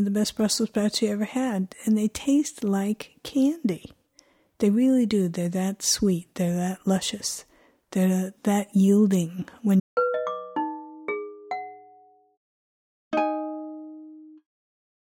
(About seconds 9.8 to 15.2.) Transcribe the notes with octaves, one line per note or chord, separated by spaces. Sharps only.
B4
D#5
D6
D#4
G#4
F#5
D#4 G#5